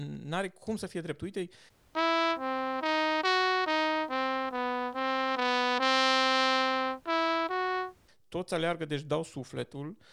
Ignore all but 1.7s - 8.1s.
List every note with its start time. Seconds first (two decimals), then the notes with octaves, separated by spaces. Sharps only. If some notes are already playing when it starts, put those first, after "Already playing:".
1.96 E4
2.39 C4
2.81 D#4
3.23 F#4
3.66 D#4
4.09 C4
4.51 B3
4.94 C4
5.37 B3
5.79 C4
7.07 E4
7.49 F#4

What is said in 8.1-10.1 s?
toți aleargă, deci dau sufletul